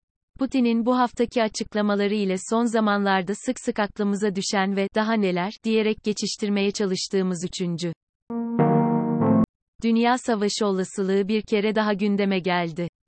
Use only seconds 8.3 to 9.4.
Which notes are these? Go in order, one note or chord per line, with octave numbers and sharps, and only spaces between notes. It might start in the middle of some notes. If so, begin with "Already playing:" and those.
Already playing: A#3
D#3 F#3 A#3
A2 F3 A3 C4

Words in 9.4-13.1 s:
Dünya Savaşı olasılığı bir kere daha gündeme geldi.